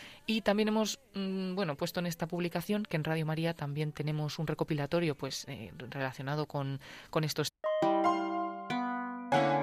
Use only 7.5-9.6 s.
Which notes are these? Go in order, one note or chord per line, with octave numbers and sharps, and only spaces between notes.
D#5 C6
G3 E4
F5 C6
B3 D7
D3 A#3 C#4 E4 C#5 F#5 G#5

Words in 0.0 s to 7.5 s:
y también hemos mm, bueno puesto en esta publicación que en Radio María también tenemos un recopilatorio pues eh, relacionado con, con estos